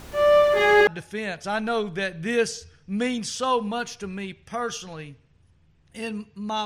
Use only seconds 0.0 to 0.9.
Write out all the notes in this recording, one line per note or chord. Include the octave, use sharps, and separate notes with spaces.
D5
G#4 G#5